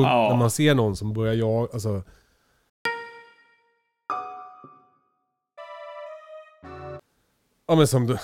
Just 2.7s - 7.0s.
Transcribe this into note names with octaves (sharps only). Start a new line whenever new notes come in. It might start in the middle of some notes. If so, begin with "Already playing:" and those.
A#4 A#6
F#5 D6 D#6
D5 E5 B5
D#5
E2 C#3 F#4 D5 E6